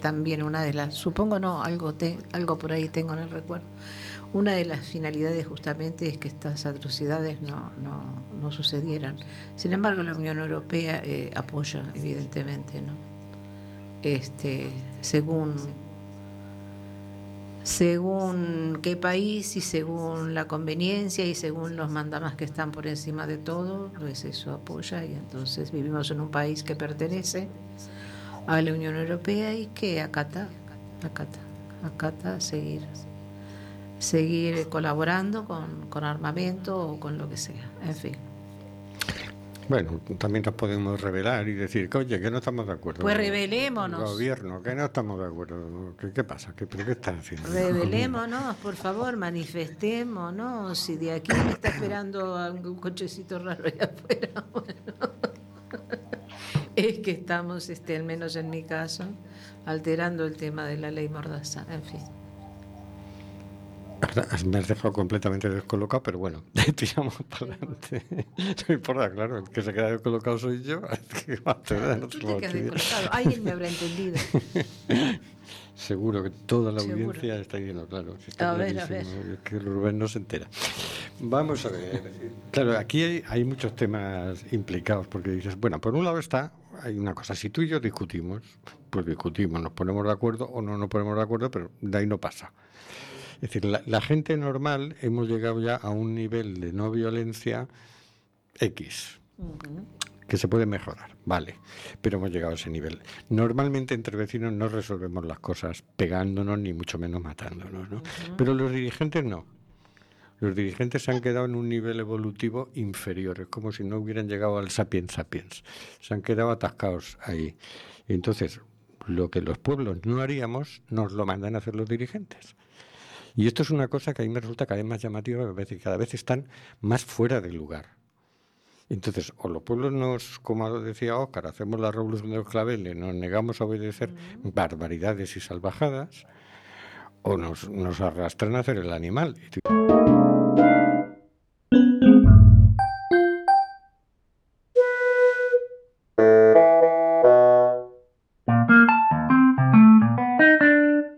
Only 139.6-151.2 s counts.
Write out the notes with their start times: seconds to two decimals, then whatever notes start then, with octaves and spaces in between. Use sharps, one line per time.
139.65 A3 C#5
139.89 A#3 D#4 E4 G4 D#5
140.07 C3 G#3 C4 D4
140.57 D4 D#4 B4 F5
141.72 B3 C#4 B4
142.02 G#3 B3 C4
142.24 G#1 F#2 A2
142.79 G5
143.11 F4 G6
143.48 G5
144.76 B4
146.18 A2
146.55 E3
146.82 E3
147.24 B2
148.48 A#2
148.69 A#3
148.89 A5
149.11 D#2
149.30 C4
149.58 C3
149.73 A3
150.02 A#2
150.18 B3
150.39 D#4
150.61 D4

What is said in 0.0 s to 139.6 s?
también una de las, supongo no, algo, te, algo por ahí tengo en el recuerdo, una de las finalidades justamente es que estas atrocidades no, no, no sucedieran. Sin embargo, la Unión Europea eh, apoya, evidentemente, ¿no? Este, según según qué país y según la conveniencia y según los mandamas que están por encima de todo, pues eso apoya y entonces vivimos en un país que pertenece a la Unión Europea y que acata, acata, acata seguir, seguir colaborando con, con armamento o con lo que sea, en fin. Bueno, también nos podemos revelar y decir que, oye, que no estamos de acuerdo. Pues revelémonos. Gobierno, que no estamos de acuerdo. ¿Qué, qué pasa? ¿Qué, ¿Qué están haciendo? Revelémonos, por favor, manifestémonos. Si de aquí me está esperando un cochecito raro allá afuera, bueno. Es que estamos, este, al menos en mi caso, alterando el tema de la ley Mordaza. En fin. Me has dejado completamente descolocado, pero bueno, tiramos para adelante. No importa, claro, el que se queda descolocado soy yo. Que va, te no Tú te quedas descolocado, alguien me habrá entendido. Seguro que toda la Seguro. audiencia está diciendo, claro, está a ver, a ver. que Rubén no se entera. Vamos a ver. Claro, aquí hay, hay, muchos temas implicados, porque dices, bueno, por un lado está, hay una cosa, si tú y yo discutimos, pues discutimos, nos ponemos de acuerdo o no nos ponemos de acuerdo, pero de ahí no pasa. Es decir, la, la, gente normal hemos llegado ya a un nivel de no violencia X, uh -huh. que se puede mejorar, vale, pero hemos llegado a ese nivel. Normalmente entre vecinos no resolvemos las cosas pegándonos ni mucho menos matándonos, ¿no? Uh -huh. Pero los dirigentes no. Los dirigentes se han quedado en un nivel evolutivo inferior, es como si no hubieran llegado al sapiens sapiens. Se han quedado atascados ahí. Entonces, lo que los pueblos no haríamos, nos lo mandan a hacer los dirigentes. Y esto es una cosa que a mí me resulta cada vez más llamativa, me parece que cada vez están más fuera del lugar. Entonces, o los pueblos nos, como decía Óscar, hacemos la revolución de los claveles, nos negamos a obedecer mm. barbaridades y salvajadas, o nos, nos, arrastran a hacer el animal. Y tú